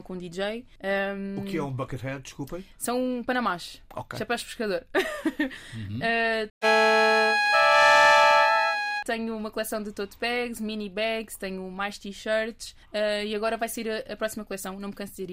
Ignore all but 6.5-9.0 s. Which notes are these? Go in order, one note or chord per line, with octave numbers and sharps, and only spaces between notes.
A3 G#5
D5 E5 A5